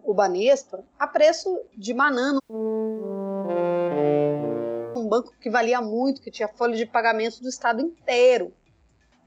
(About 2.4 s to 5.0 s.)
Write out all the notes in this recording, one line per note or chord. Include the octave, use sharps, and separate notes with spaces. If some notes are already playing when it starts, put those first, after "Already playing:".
A3
G3
F3
D3
A#2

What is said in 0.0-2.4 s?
o Banespa a preço de banana,